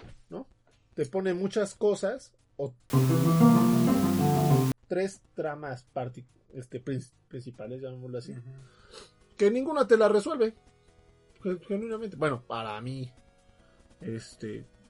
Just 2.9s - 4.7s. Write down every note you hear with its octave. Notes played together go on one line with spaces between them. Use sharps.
C3
E3
E3
C2 A#3
F3
C2
G2 C4
F3
D3
D2
C3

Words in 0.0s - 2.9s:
¿no? Te pone muchas cosas o